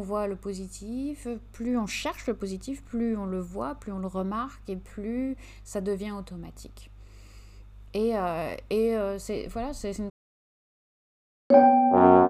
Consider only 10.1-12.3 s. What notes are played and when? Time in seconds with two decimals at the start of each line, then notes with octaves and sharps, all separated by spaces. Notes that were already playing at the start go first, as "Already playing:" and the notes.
11.50 B3 C#5 G5
11.91 F#2